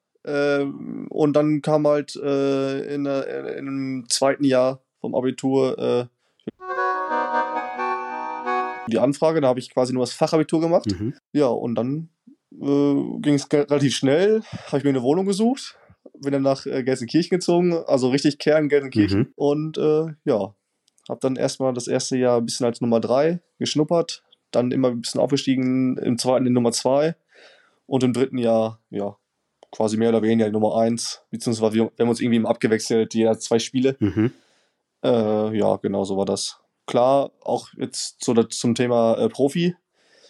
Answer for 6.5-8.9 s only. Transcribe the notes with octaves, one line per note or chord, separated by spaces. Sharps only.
F#4
C5
F#4 B4 C#5
D#4
B3 C5 D5
D#4
C5 D5
B3
F#5 G#5
B3
F#4 G5 A5
B3
D#4
B3
F#4 F#5 G#5
D#4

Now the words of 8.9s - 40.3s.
die Anfrage. Da habe ich quasi nur das Fachabitur gemacht. Mhm. Ja, und dann äh, ging es relativ schnell. Habe ich mir eine Wohnung gesucht. Bin dann nach äh, Gelsenkirchen gezogen, also richtig Kern Gelsenkirchen. Mhm. Und äh, ja, habe dann erstmal das erste Jahr ein bisschen als Nummer drei geschnuppert. Dann immer ein bisschen aufgestiegen, im zweiten in Nummer zwei. Und im dritten Jahr, ja, quasi mehr oder weniger die Nummer eins. Beziehungsweise wir, wir haben uns irgendwie immer abgewechselt, jeder zwei Spiele. Mhm. Äh, ja, genau so war das. Klar, auch jetzt so das zum Thema äh, Profi.